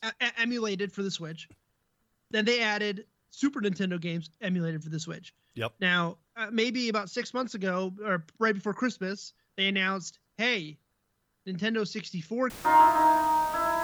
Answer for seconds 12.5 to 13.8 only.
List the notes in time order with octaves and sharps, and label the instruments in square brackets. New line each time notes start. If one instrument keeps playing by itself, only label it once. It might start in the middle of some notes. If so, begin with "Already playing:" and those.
[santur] D#4 F4
E4
D#4
E4